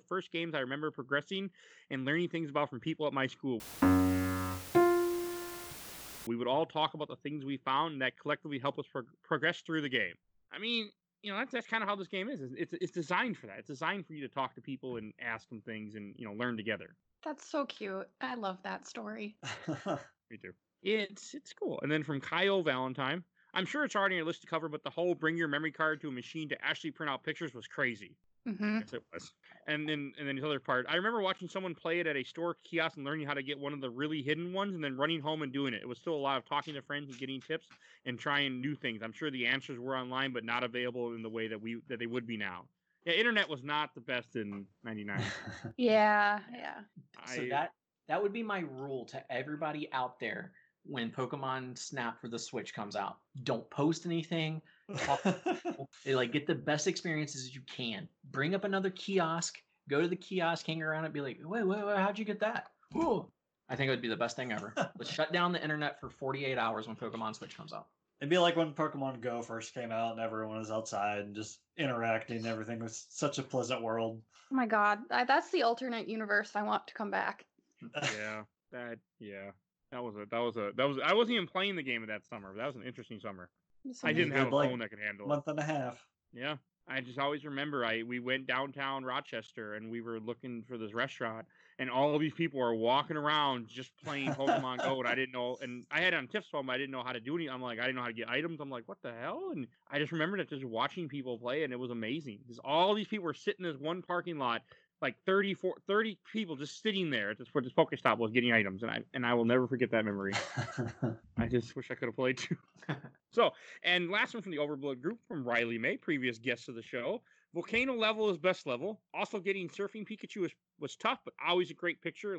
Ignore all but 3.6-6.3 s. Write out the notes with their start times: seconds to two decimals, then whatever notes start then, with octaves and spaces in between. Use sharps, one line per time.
3.82 F#2
4.75 F4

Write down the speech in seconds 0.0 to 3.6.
first games I remember progressing and learning things about from people at my school.